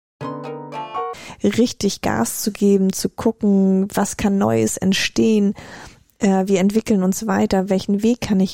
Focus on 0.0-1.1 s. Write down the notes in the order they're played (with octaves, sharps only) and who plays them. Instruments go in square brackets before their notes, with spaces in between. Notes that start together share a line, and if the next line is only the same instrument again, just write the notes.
[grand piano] D3 B3 [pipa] C#4 D#4 C6
[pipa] C4 D#4 A#4
F3 A3 D5
[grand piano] A#4 F#5 C#6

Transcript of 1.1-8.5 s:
richtig Gas zu geben, zu gucken, was kann Neues entstehen äh, wir entwickeln uns weiter, welchen Weg kann ich